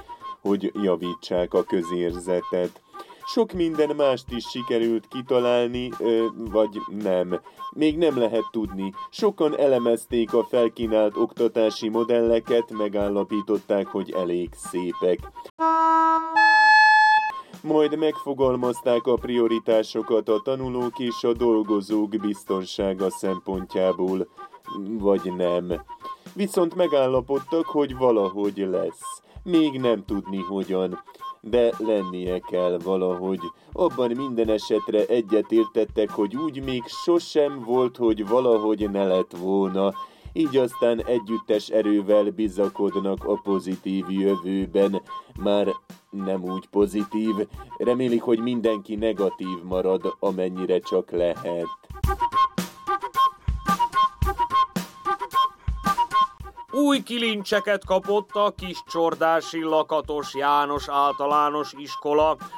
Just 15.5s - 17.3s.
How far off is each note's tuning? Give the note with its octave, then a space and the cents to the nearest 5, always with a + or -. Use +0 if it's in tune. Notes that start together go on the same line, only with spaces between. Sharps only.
E4 -30
A5 -40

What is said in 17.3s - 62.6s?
Majd megfogalmazták a prioritásokat a tanulók és a dolgozók biztonsága szempontjából, vagy nem. Viszont megállapodtak, hogy valahogy lesz. Még nem tudni hogyan de lennie kell valahogy. Abban minden esetre egyetértettek, hogy úgy még sosem volt, hogy valahogy ne lett volna. Így aztán együttes erővel bizakodnak a pozitív jövőben. Már nem úgy pozitív, remélik, hogy mindenki negatív marad, amennyire csak lehet. Új kilincseket kapott a kis csordási Lakatos János általános iskola.